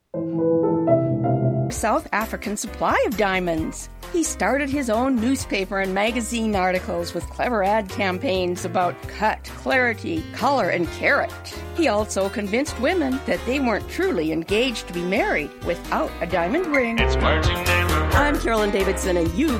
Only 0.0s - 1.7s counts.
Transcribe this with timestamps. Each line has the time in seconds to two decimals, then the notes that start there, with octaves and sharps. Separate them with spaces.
0.14 E3 C5
0.33 E3
0.38 B4
0.50 E3
0.63 A4
0.69 E3
0.87 C3 E5
1.05 E1
1.24 C3 F5
1.42 C3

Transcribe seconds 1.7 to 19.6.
South African supply of diamonds. He started his own newspaper and magazine articles with clever ad campaigns about cut, clarity, color, and carat. He also convinced women that they weren't truly engaged to be married without a diamond ring. It's marching never. I'm Carolyn Davidson, and you